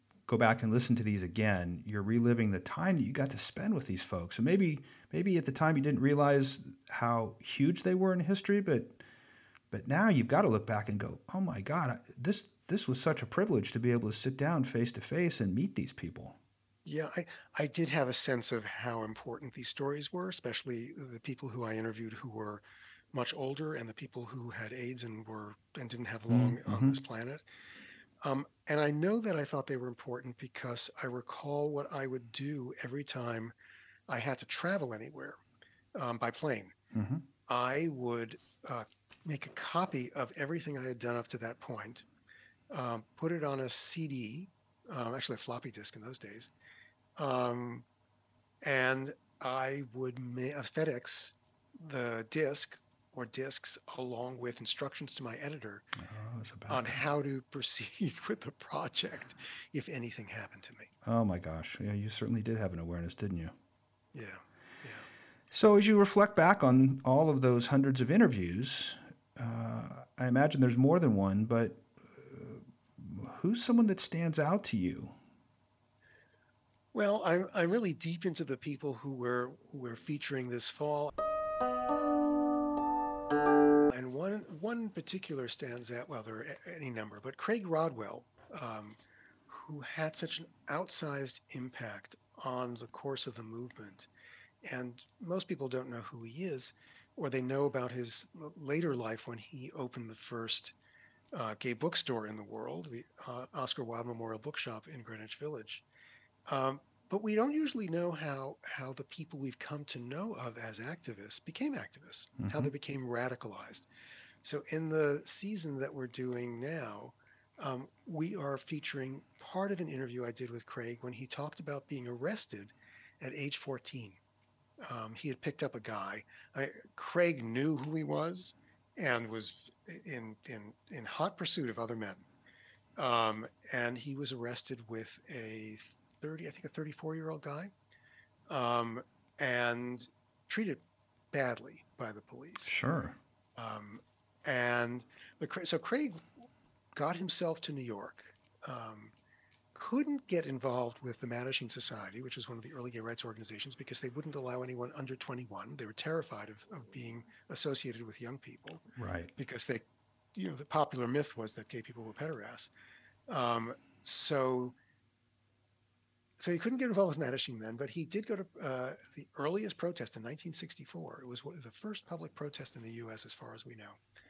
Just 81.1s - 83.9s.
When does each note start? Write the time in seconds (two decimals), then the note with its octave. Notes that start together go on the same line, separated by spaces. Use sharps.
81.18 D#5
81.60 B3
81.89 D4
82.77 A5
83.30 D3
83.46 G4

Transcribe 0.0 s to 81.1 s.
go back and listen to these again, you're reliving the time that you got to spend with these folks. And maybe maybe at the time you didn't realize how huge they were in history, but but now you've got to look back and go, "Oh my God, this this was such a privilege to be able to sit down face to face and meet these people." Yeah, I, I did have a sense of how important these stories were, especially the people who I interviewed who were much older and the people who had AIDS and were and didn't have long mm-hmm. on this planet. Um, and I know that I thought they were important because I recall what I would do every time I had to travel anywhere um, by plane. Mm-hmm. I would uh, make a copy of everything I had done up to that point, um, put it on a CD, um, actually a floppy disk in those days, um, and I would ma- uh, FedEx the disk or disks along with instructions to my editor oh, on how to proceed with the project if anything happened to me. Oh my gosh. Yeah, you certainly did have an awareness, didn't you? Yeah. Yeah. So as you reflect back on all of those hundreds of interviews, uh, I imagine there's more than one, but uh, who's someone that stands out to you well, I'm I'm really deep into the people who we're who we're featuring this fall,